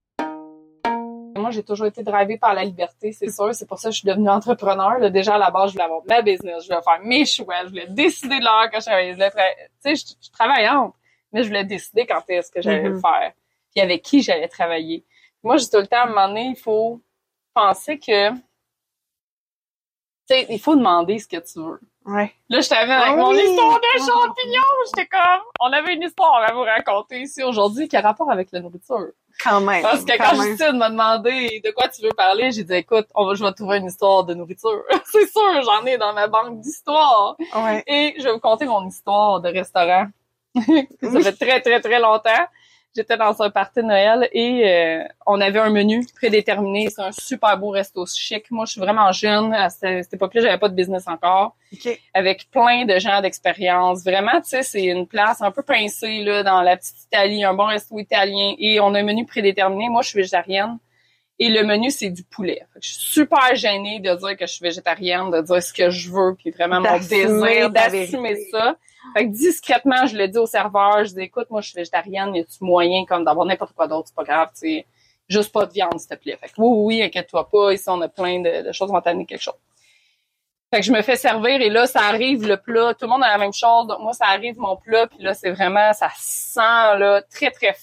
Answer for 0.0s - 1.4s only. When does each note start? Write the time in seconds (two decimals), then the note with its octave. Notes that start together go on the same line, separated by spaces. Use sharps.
0.19 D#3 D#4
0.85 A#3 A#4